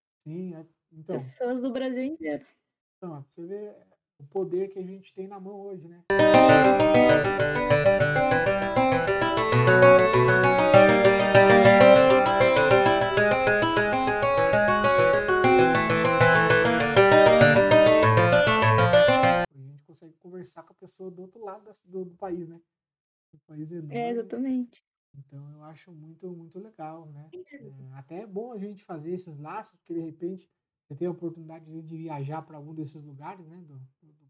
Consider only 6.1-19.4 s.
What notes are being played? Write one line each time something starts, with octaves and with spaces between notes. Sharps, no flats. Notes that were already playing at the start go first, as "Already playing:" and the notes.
Already playing: G3
D#4
C4
D3
G3
D#4
B3
D3
G3
D3
B3
D3
G3
D3
C4
E3
G3
E4
C4
E3
G3
E4
A3
B2
F#3
C#4
A3
B2
F#3
C#4
D#4
G3
A#3
G3
D#4
G3
A#3
G3
C4
D3
G3
E4
C4
D3
G3
E4
E4
G#3
C4
G#3
E4
G#3
C4
G#3
C#4
E3
G#3
F#4
C#4
E3
G#3
F#4
C4
E3
A3
E3
C4
E3
A3
E3
A#3
D3
G3
D#4
A#3
D3
G3
D#4
A3
A2
F3
D4
A3
A2
F3
D4
C4
F3